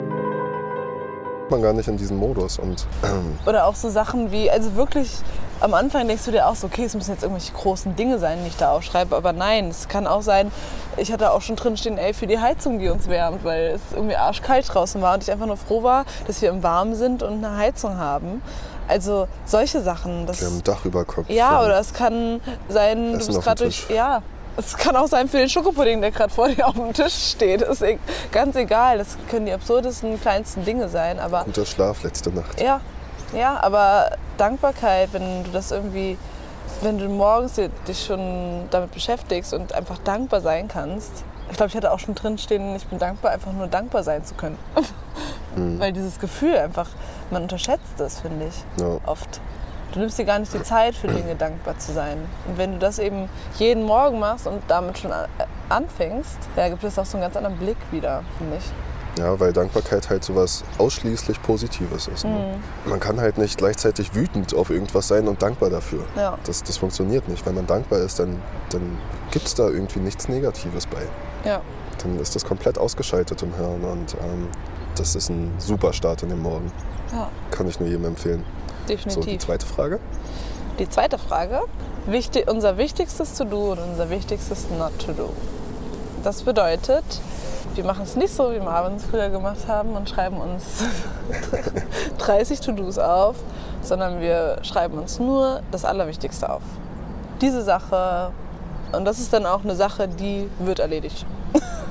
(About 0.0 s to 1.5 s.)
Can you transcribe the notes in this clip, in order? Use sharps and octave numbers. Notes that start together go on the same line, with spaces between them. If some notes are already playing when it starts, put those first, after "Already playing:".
Already playing: C3 D#3 G#3 C5
B4
C5
B4
C5
B4
C5
B4
B4
C5
C5
B4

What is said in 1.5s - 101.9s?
man gar nicht in diesen Modus. Und ähm, Oder auch so Sachen wie, also wirklich, am Anfang denkst du dir auch so, okay, es müssen jetzt irgendwelche großen Dinge sein, die ich da aufschreibe. Aber nein, es kann auch sein, ich hatte auch schon drin stehen, ey, für die Heizung, die uns wärmt, weil es irgendwie arschkalt draußen war und ich einfach nur froh war, dass wir im Warmen sind und eine Heizung haben. Also solche Sachen. Das, wir haben ein Dach über Kopf. ja, haben- oder es kann sein, du Essen bist auf gerade durch. Ja. Es kann auch sein für den Schokopudding, der gerade vor dir auf dem Tisch steht. Ist e- ganz egal. Das können die absurdesten, kleinsten Dinge sein. Aber Guter Schlaf letzte Nacht. ja, ja, aber Dankbarkeit, wenn du das irgendwie, wenn du morgens di- dich schon damit beschäftigst und einfach dankbar sein kannst. Ich glaube, ich hatte auch schon drin stehen, ich bin dankbar, einfach nur dankbar sein zu können. Weil dieses Gefühl einfach, man unterschätzt das, finde ich, Ja. oft. Du nimmst dir gar nicht die Zeit, für Dinge dankbar zu sein. Und wenn du das eben jeden Morgen machst und damit schon anfängst, ja, gibt es auch so einen ganz anderen Blick wieder, finde ich. Ja, weil Dankbarkeit halt sowas ausschließlich Positives ist. Mhm. Ne? Man kann halt nicht gleichzeitig wütend auf irgendwas sein und dankbar dafür. Ja. Das, das funktioniert nicht. Wenn man dankbar ist, dann, dann gibt es da irgendwie nichts Negatives bei. Ja. Dann ist das komplett ausgeschaltet im Hirn und ähm, das ist ein super Start in den Morgen. Ja, Kann ich nur jedem empfehlen. So, die definitiv. zweite Frage. Die zweite Frage. Wichtig, unser wichtigstes To-Do und unser wichtigstes Not-To-Do. Das bedeutet, wir machen es nicht so, wie Marvin es früher gemacht haben und schreiben uns 30 To-Dos auf, sondern wir schreiben uns nur das Allerwichtigste auf. Diese Sache, und das ist dann auch eine Sache, die wird erledigt.